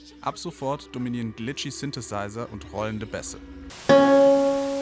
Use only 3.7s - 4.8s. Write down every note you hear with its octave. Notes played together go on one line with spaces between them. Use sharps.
C#4